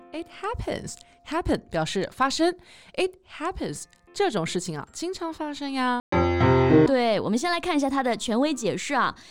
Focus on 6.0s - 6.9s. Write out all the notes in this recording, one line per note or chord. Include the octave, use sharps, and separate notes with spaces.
F2
C3
D#3